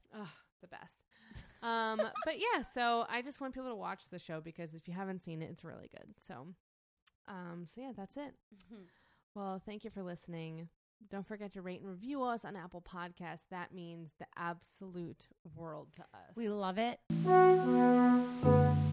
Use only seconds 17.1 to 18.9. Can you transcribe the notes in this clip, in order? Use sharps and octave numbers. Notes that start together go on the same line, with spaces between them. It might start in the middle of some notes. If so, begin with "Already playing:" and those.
Already playing: E3 A3 C#4 E4
F#4
B3
F#2 D3 A3 B3 C#4 G#4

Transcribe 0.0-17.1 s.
Ugh, the best. Um, but yeah, so I just want people to watch the show because if you haven't seen it, it's really good. So, um, so yeah, that's it. Well, thank you for listening. Don't forget to rate and review us on Apple Podcasts. That means the absolute world to us. We love it.